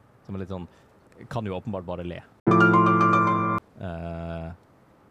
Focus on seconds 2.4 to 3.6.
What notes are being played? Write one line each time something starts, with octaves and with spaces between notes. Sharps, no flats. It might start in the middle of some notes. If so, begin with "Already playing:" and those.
A2 F3 D6
F6
C6
D6
D6
D6
C6